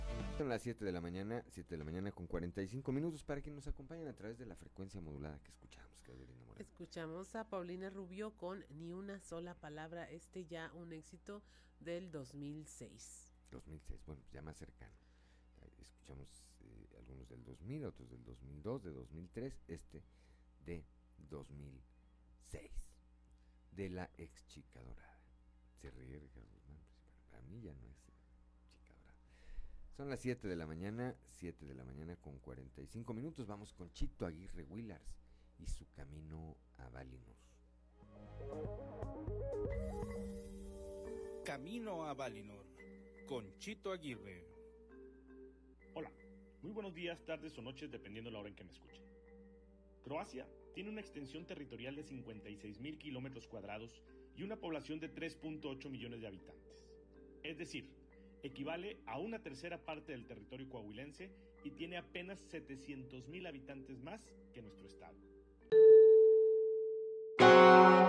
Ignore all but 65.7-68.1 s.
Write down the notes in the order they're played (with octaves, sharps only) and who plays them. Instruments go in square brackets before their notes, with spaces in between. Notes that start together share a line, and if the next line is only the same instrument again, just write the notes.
[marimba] A4
[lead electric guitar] F#3 [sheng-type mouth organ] C4 F#4 C6 [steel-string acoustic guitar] G#4 C5 F#5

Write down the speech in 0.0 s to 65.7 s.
Son las 7 de la mañana, 7 de la mañana con 45 minutos para que nos acompañen a través de la frecuencia modulada que escuchamos, Escuchamos a Paulina Rubio con Ni una sola palabra, este ya un éxito del 2006. 2006, bueno, ya más cercano. Escuchamos eh, algunos del 2000, otros del 2002, de 2003, este de 2006, de la ex chica dorada. Se ríe Ricardo para mí ya no es chica dorada. Son las 7 de la mañana, 7 de la mañana con 45 minutos. Vamos con Chito Aguirre Willars y su camino a Valinor. Camino a Valinor con Chito Aguirre. Hola, muy buenos días, tardes o noches dependiendo la hora en que me escuchen. Croacia tiene una extensión territorial de 56 mil kilómetros cuadrados y una población de 3.8 millones de habitantes. Es decir, equivale a una tercera parte del territorio coahuilense y tiene apenas 700 mil habitantes más que nuestro estado.